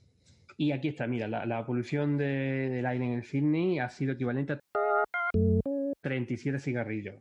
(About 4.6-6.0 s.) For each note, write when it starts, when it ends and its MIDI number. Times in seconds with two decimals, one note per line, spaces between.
4.75 5.04 68
4.75 5.04 75
4.75 5.04 77
5.14 5.30 77
5.14 5.30 84
5.34 5.60 42
5.34 5.60 57
5.66 5.93 61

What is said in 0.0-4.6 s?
Y aquí está, mira, la, polución del aire en el Sydney ha sido equivalente a